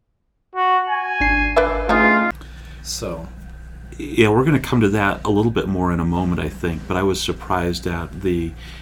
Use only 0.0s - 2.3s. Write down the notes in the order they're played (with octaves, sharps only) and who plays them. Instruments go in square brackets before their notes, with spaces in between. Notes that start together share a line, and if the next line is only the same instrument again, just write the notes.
[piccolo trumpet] F#4
G#5
[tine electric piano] G#1 D4 C7
[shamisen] B4 D5 E5
[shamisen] C#3 D#4 G#4 [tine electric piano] A3 [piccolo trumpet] F4